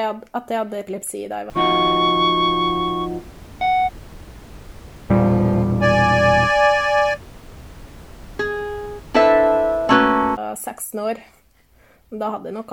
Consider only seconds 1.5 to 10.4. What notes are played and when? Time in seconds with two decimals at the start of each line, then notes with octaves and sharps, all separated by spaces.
1.56 F3 D#4 F#4 C#6
3.61 F#5
5.10 E1 A#2 F3 G3
5.81 D5 G#5
8.39 G#4
9.14 D4 E4 A4 B4 C5 E5
9.89 A3 A#3 C#4 F#4 B4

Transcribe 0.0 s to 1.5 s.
jeg, at jeg hadde epilepsi da jeg